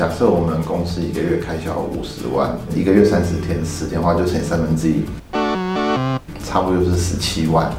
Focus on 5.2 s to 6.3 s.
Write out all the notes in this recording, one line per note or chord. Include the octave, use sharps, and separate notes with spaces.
A3 D4 F#4
F#3
A3 D4 F#4
C3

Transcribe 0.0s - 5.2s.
假设我们公司一个月开销五十万，一个月三十天，十天的话就乘以三分之一，